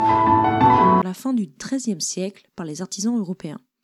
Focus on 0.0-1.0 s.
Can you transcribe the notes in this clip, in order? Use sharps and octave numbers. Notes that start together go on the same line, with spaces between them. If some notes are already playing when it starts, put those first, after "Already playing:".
Already playing: A2 A5
A3 B5
A2 A5
A3 F#5
B2 A5
B5
F#3 A3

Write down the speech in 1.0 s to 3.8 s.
la fin du XIIIe siècle par les artisans européens.